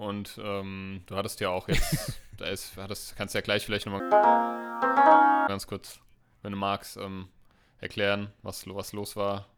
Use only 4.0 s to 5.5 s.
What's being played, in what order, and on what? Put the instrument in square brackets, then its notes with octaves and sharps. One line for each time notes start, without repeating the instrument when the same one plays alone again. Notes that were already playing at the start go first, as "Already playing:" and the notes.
Already playing: [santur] C4 F4
G#3
A#3
C4
C#4
D#4
C#4